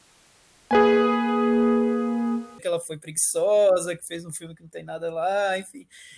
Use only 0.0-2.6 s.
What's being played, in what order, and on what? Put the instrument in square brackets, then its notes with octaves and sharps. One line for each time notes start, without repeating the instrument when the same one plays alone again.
[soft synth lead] A#3 [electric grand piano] G#4 B4 G#5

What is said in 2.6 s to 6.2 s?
que ela foi preguiçosa, que fez um filme que não tem nada lá, enfim